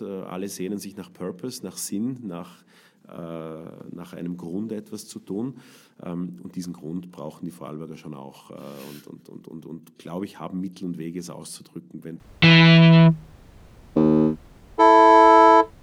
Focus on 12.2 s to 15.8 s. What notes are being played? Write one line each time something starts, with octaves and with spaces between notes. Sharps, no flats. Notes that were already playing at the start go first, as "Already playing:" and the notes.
E3
D#2
E4 A4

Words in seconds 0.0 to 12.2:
Äh, alle sehnen sich nach Purpose, nach Sinn, nach äh, nach einem Grund etwas zu tun. Ähm, und diesen Grund brauchen die Vorarlberger schon auch. Äh, und, und, und, und, und glaube ich, haben Mittel und Wege, es auszudrücken, wenn